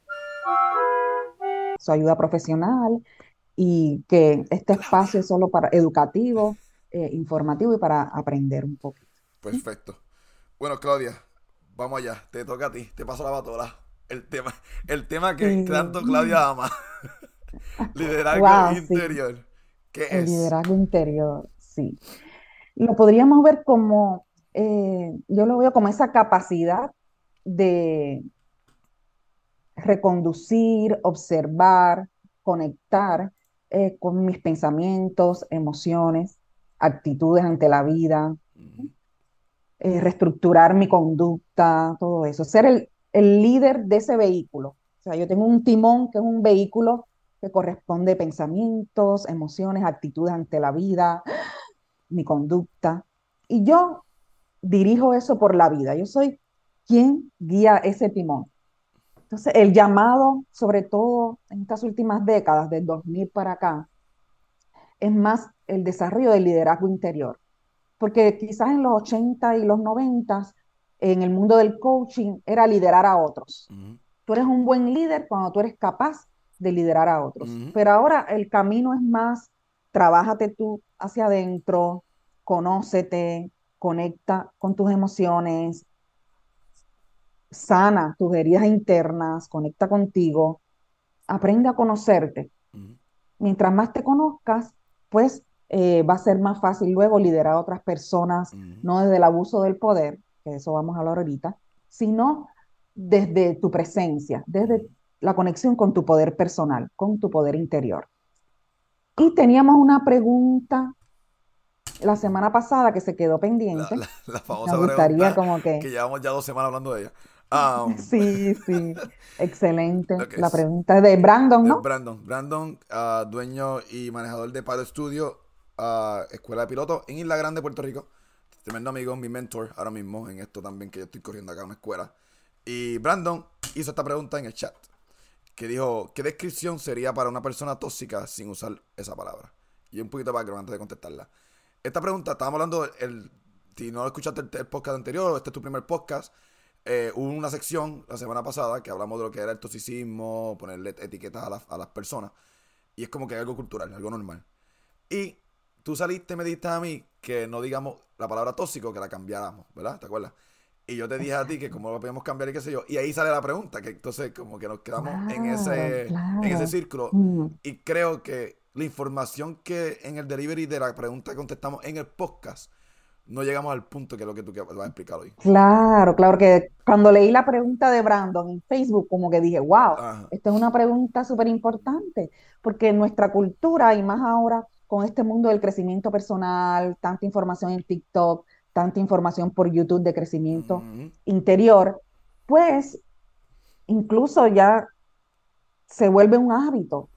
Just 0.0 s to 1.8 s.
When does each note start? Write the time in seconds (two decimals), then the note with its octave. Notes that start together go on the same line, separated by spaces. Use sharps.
0.08 D5 F6
0.45 F4 G5 C#6 E6
0.74 F4 G#4 B4
1.38 G4 F#5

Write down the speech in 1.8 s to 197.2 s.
su ayuda profesional y que este espacio es solo para educativo, eh, informativo y para aprender un poquito. Perfecto. Bueno, Claudia, vamos allá. Te toca a ti. Te paso la batola. El tema, el tema que tanto Claudia ama. Liderazgo interior el liderazgo interior, sí. Lo podríamos ver como, eh, yo lo veo como esa capacidad de reconducir, observar, conectar eh, con mis pensamientos, emociones, actitudes ante la vida, eh, reestructurar mi conducta, todo eso. Ser el, el líder de ese vehículo, O sea, yo tengo un timón que es un vehículo que corresponde a pensamientos, emociones, actitudes ante la vida, mi conducta. Y yo dirijo eso por la vida. Yo soy quien guía ese timón. Entonces, el llamado, sobre todo en estas últimas décadas, del 2000 para acá, es más el desarrollo del liderazgo interior. Porque quizás en los 80 y los 90, en el mundo del coaching, era liderar a otros. Tú eres un buen líder cuando tú eres capaz de liderar a otros. Pero ahora el camino es más, trabájate tú hacia adentro, conócete, conecta con tus emociones, sana tus heridas internas, conecta contigo, aprende a conocerte. Mientras más te conozcas, pues eh, va a ser más fácil luego liderar a otras personas, no desde el abuso del poder, que eso vamos a hablar ahorita, sino desde tu presencia, desde la conexión con tu poder personal, con tu poder interior. Y teníamos una pregunta la semana pasada que se quedó pendiente. La, famosa Me gustaría como que... Que llevamos ya dos semanas hablando de ella. Um, sí, sí, excelente. La pregunta es de Brandon, ¿no? Brandon, Brandon, uh, dueño y manejador de Pilot Studio, uh, Escuela de Pilotos en Isla Grande, Puerto Rico. Tremendo amigo, mi mentor ahora mismo en esto también que yo estoy corriendo acá en una escuela. Y Brandon hizo esta pregunta en el chat, que dijo, ¿qué descripción sería para una persona tóxica sin usar esa palabra? Y un poquito para que antes de contestarla. Esta pregunta, estábamos hablando, el, si no escuchaste el, podcast anterior, este es tu primer podcast, eh, hubo una sección la semana pasada que hablamos de lo que era el toxicismo, ponerle etiquetas a, a las personas. Y es como que algo cultural, algo normal. Y tú saliste y me dijiste a mí que no digamos la palabra tóxico, que la cambiáramos, ¿verdad? ¿Te acuerdas? Y yo te dije a ti que cómo lo podíamos cambiar y qué sé yo. Y ahí sale la pregunta, que entonces como que nos quedamos en, ese, en ese círculo. Mm. Y creo que la información que en el delivery de la pregunta que contestamos en el podcast, no llegamos al punto que es lo que tú vas a explicar hoy. Claro, claro, que cuando leí la pregunta de Brandon en Facebook, como que dije, wow, esta es una pregunta súper importante, porque en nuestra cultura, y más ahora con este mundo del crecimiento personal, tanta información en TikTok, tanta información por YouTube de crecimiento interior, pues incluso ya se vuelve un hábito